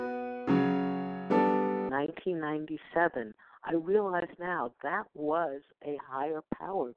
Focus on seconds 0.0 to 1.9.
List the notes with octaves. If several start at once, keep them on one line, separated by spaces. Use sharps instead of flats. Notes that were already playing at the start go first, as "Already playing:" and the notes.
Already playing: B3 F#4 B4
C#3 F#3 C#4
G3 B3 D4 A4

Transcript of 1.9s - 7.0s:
1997, I realize now that was a higher power